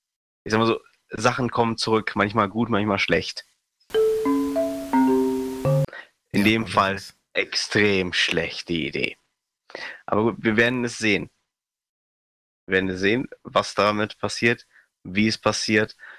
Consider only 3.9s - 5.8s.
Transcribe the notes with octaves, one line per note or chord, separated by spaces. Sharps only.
A4
C#4
E5
C4
G4
D3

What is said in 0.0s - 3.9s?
ich sag mal so, Sachen kommen zurück, manchmal gut, manchmal schlecht.